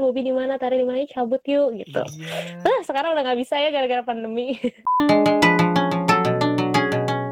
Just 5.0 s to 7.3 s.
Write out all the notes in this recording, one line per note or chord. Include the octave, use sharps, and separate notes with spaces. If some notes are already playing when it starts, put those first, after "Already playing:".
Already playing: D4
G#3
G#3
F3 B4
F3
C#4
F3
F#3 A4
B2
D4
F#3
C#4 G#4
B2
C#4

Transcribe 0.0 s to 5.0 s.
Bobby di mana? Tari di mana? Cabut yuk," gitu. Iya. Ah, sekarang udah nggak bisa ya gara-gara pandemi.